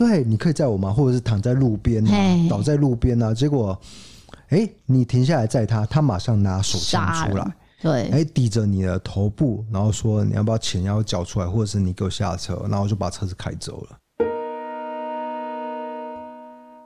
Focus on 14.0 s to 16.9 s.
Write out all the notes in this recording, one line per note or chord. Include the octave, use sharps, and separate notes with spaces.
B3 D#4 A#4